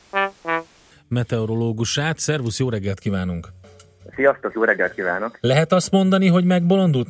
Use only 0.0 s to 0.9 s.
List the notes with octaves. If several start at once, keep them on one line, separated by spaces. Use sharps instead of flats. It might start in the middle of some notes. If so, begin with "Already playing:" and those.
G3
E3